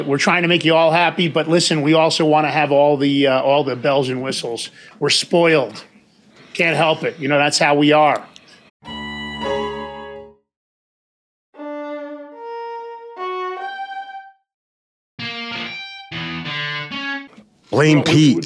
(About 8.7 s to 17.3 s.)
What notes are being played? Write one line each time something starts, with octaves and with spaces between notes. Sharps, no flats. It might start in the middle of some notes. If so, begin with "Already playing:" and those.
D2 B5
G#4 C#5 A#5
D4
A#4
F#4
G5
A#3
F3 A#3
G5
E3 B3
D3
C#4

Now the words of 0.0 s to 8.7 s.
We're trying to make you all happy, but listen, we also want to have all the uh, all the bells and whistles. We're spoiled. Can't help it. You know that's how we are.